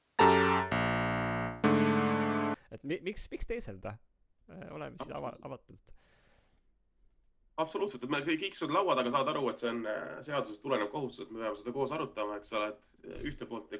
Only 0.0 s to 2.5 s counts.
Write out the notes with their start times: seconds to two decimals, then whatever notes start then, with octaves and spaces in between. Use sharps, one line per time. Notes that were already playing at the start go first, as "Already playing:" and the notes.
0.19 F#2 G4 A4 A5 A#5 A6
0.71 A#1
1.64 G#2 D3 A3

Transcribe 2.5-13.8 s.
et mi, miks, miks teeselda? Äh, oleme siis ava-, avatult absoluutselt, et me kõik istuvad laua taga, saavad aru, et see on seadusest tulenev kohustus, et me peame seda koos arutama, eks ole, et ühte poolt ei